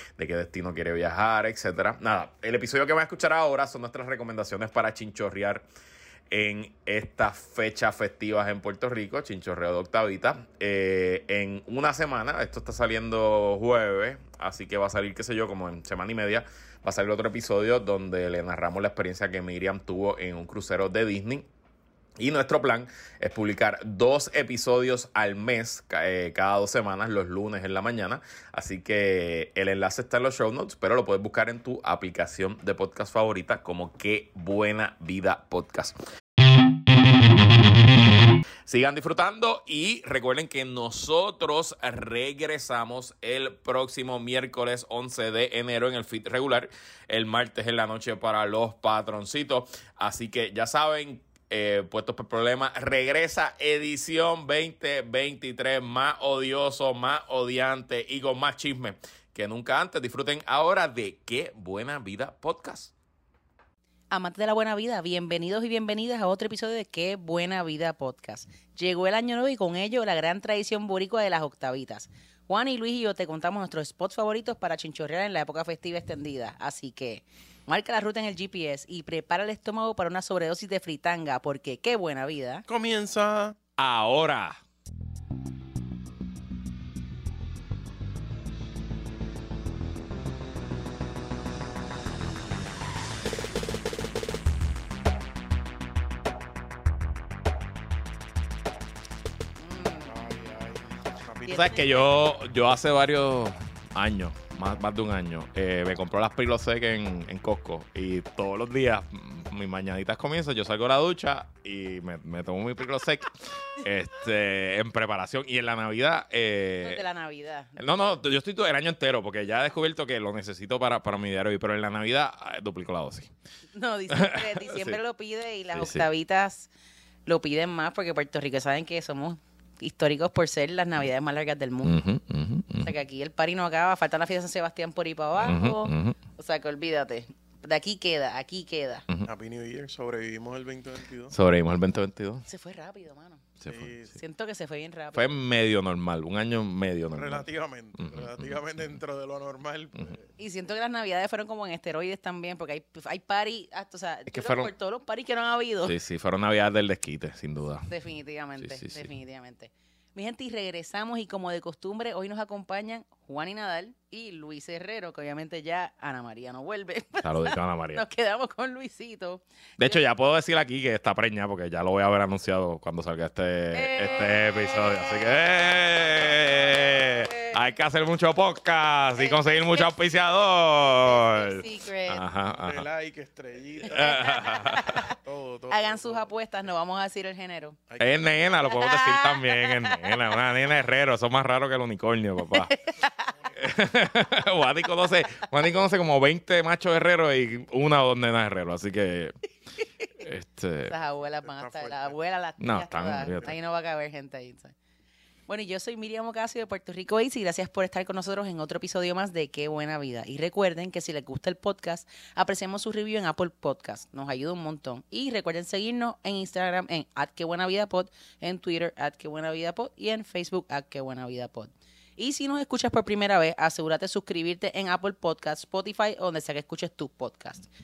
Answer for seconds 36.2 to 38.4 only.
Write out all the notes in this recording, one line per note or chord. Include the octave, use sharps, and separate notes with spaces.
C3
C3
C3
A#2
G#2
A#2
G#2
A#2
C3
A#2
G#2
A#2